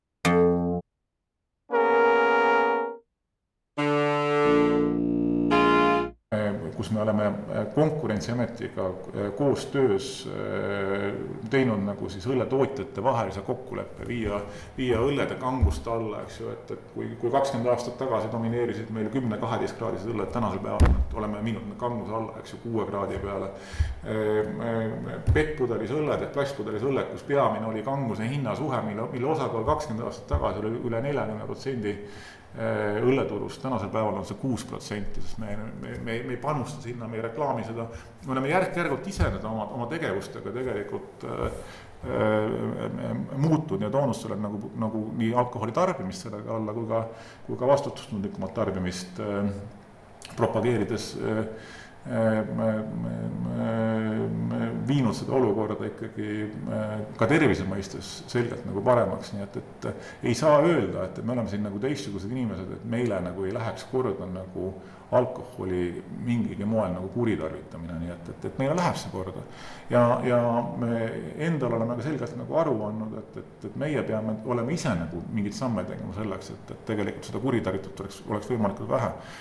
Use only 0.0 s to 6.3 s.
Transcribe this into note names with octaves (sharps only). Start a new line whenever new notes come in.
F2
A#3 B3 C#4 G#4 A#4
D3
A#1
G#3 F4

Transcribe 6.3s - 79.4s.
kus me oleme Konkurentsiametiga koostöös eh, teinud nagu siis õlletootjate vahelise kokkuleppe viia, viia õllede kangust alla, eks ju, et, et kui, kui kakskümmend aastat tagasi domineerisid meil kümne-kaheteistkraadised õlled, tänasel päeval oleme viinud kanguse alla, eks ju, kuue kraadi peale. Eh, pettpudelis õlled, klasspudelis õlled, kus peamine oli kanguse hinnasuhe, mille, mille osakaal kakskümmend aastat tagasi oli üle neljakümne protsendi õlleturust, tänasel päeval on see kuus protsenti, sest me, me, me, me ei panusta sinna, me ei reklaami seda. me oleme järk-järgult ise nüüd oma, oma tegevustega tegelikult äh, äh, muutunud ja toonud selle nagu, nagu nii alkoholi tarbimist sellega alla kui ka, kui ka vastutustundlikumat tarbimist äh, propageerides äh, viinud seda olukorda ikkagi ka tervise mõistes selgelt nagu paremaks, nii et, et ei saa öelda, et, et me oleme siin nagu teistsugused inimesed, et meile nagu ei läheks korda nagu alkoholi mingilgi moel nagu kuritarvitamine, nii et, et, et meile läheb see korda. ja, ja me endal oleme ka selgelt nagu aru andnud, et, et, et meie peame olema ise nagu mingeid samme tegema selleks, et, et tegelikult seda kuritarvitust oleks, oleks võimalikult vähe